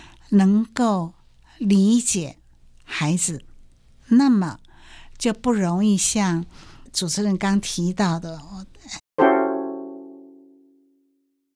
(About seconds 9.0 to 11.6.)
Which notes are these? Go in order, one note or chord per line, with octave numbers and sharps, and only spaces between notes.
C#4 E4 F#4 G4 A4 C5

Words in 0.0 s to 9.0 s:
能够理解孩子，那么就不容易像主持人刚提到的。